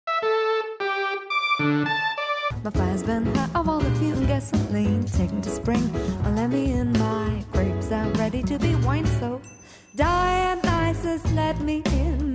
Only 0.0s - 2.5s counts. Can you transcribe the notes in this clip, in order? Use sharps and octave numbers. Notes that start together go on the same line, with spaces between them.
E5
A4
G4
D6
D3
A5
D5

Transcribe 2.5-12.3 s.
My fire's been hot of all the fuel and gasoline. Take me to spring, let me in. My grapes are ready to be wine so. Dionysus, let me in.